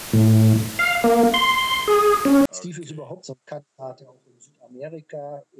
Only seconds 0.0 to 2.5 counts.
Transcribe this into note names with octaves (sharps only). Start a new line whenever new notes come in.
A2
F5
A#3
C6
G#4
C#4